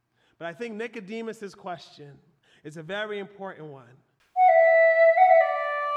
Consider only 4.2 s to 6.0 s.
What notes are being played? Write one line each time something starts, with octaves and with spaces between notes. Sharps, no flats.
F#5
E5
F#5
E5
D5